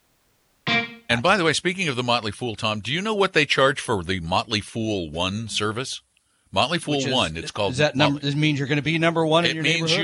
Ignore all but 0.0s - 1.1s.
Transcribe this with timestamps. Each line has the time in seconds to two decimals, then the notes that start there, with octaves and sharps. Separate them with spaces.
0.68 A#3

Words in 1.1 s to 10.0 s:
and by the way, speaking of the Motley Fool, Tom, do you know what they charge for the Motley Fool One service? Motley Fool is- One. It's called. Is that number? This means you're going to be number one in It your means neighborhood.